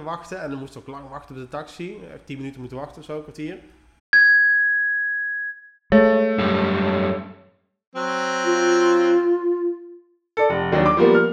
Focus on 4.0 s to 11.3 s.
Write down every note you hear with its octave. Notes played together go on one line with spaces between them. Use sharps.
G#6
G#3 A3 C#5
F#2 G3
F#3 C4
F4
A4 D5
F1
D#2 F#3 D4
D6
F3 G3 A#3 B3
F6